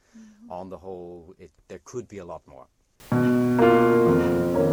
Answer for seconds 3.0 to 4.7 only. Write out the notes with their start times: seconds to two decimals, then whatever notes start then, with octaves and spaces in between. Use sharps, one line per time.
3.12 B2
3.59 A#3 F4
4.06 F2
4.54 D#3 A#3 C#4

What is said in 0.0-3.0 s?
On the whole, it, there could be a lot more.